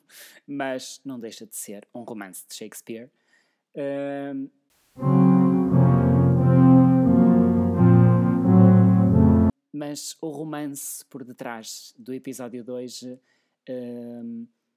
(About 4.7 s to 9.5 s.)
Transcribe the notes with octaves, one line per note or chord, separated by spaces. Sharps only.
C#3 F#3 C4
F2 C3 F3 A#3 C#4
C3 F3 C4
F#2 F3 A#3
A#2 F3 C4
A2 F#3 C4
F2 C#3 A3